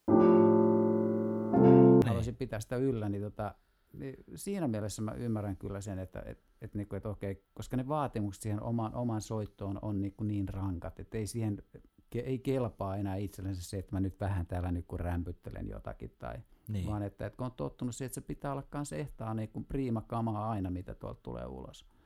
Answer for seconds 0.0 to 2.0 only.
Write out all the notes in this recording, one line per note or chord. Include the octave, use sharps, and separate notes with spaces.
A2 F3 D4 G4
C3 G3 F4 A4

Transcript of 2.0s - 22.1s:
haluaisin pitää sitä yllä, niin, tota, niin siinä mielessä mä ymmärrän kyllä sen, että et, et, niin kuin, että okei, koska ne vaatimukset siihen oman, oman soittoon on niin, kuin niin rankat, että ei siihen ei kelpaa enää itsellensä se, että mä nyt vähän täällä nyt kun rämpyttelen jotakin tai– niin. Vaan että, että kun on tottunut siihen, että se pitää olla kanssa ehtaa niin kuin priima kamaa aina, mitä tuolta tulee ulos.